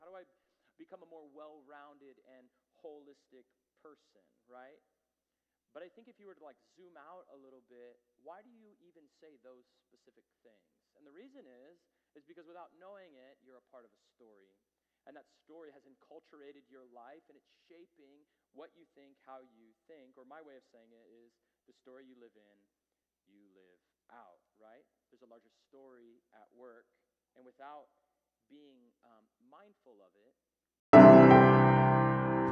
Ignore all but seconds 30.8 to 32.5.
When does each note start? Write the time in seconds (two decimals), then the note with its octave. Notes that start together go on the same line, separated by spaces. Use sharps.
30.93 C2 C3 E3 G3 D4 E5
31.31 G5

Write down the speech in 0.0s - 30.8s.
How do I become a more well rounded and holistic person, right? But I think if you were to like zoom out a little bit, why do you even say those specific things? And the reason is, is because without knowing it, you're a part of a story. And that story has enculturated your life and it's shaping what you think, how you think. Or my way of saying it is the story you live in, you live out, right? There's a larger story at work. And without being um, mindful of it,